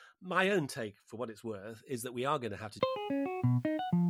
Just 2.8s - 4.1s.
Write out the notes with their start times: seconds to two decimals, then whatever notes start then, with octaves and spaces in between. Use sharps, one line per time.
2.83 C5
2.96 G#4
3.10 C#4
3.26 F#4
3.44 B2
3.65 D#4
3.79 F#5
3.93 F3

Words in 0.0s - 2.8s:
My own take, for what it's worth, is that we are going to have to